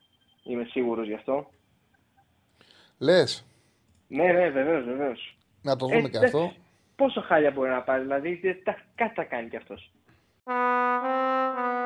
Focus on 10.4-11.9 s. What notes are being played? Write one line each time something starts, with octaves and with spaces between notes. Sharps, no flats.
B3
C4
B3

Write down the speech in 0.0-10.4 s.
Είμαι σίγουρος γι' αυτό. Λες, Ναι, ναι, βεβαίως, βεβαίως. να το δούμε Ε, και εντάξει, αυτό. Πόσο χάλια μπορεί να πάρει, δηλαδή δεν- τα, κάτι θα κάνει κι αυτός.